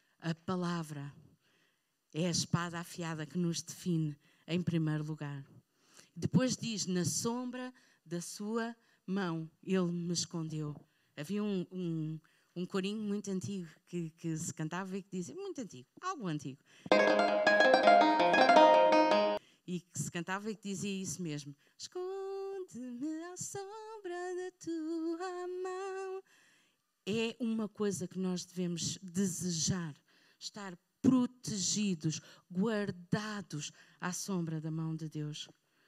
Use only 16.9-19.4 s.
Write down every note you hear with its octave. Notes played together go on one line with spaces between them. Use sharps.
G#3 C5
C#5
G#3 C5
F5
G#3
G#3 G#5
G#5
C4
G5
G#3 F5
D#4
F3
G#5
C4 G5
F5
D#4 D#5
F3
D#4
G#3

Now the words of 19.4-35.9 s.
e que se cantava e que dizia isso mesmo: Esconde-me à sombra da tua mão. É uma coisa que nós devemos desejar, estar protegidos, guardados à sombra da mão de Deus.